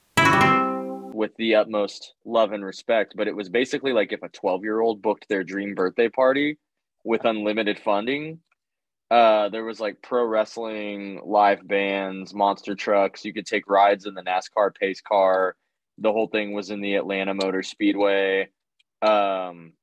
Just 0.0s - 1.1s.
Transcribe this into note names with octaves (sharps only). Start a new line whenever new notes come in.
E4
F#4
G3
C4